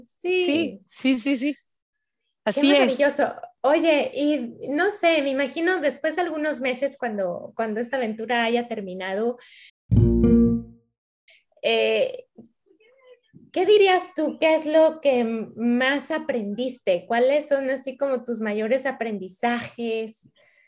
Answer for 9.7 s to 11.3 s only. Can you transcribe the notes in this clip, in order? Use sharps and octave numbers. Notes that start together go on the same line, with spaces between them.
A#1 A#2
A#3